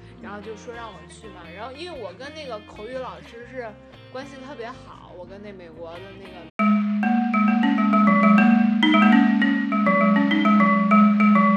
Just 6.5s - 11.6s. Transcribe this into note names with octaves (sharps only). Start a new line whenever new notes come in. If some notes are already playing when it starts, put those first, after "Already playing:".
G#3
A#3
G#3
A#3
C#4
G#3
G#3
F#3
G#3
A#3
D#4
G#3
A#3
C#4
C#4
G#3
F#3
G#3
C#4
D#4
G#3
F#3
G#3
G#3
F#3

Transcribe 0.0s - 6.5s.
然后就说让我去嘛，然后因为我跟那个口语老师是关系特别好，我跟那美国的那个